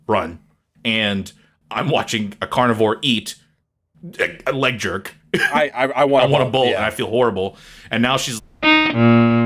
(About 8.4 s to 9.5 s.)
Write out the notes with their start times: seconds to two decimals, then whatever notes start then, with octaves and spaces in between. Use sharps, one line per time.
8.63 D#4
8.94 A#2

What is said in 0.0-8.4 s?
run, and I'm watching a carnivore eat a, a leg jerk. I I, I want I want a bolt, yeah. and I feel horrible. And now she's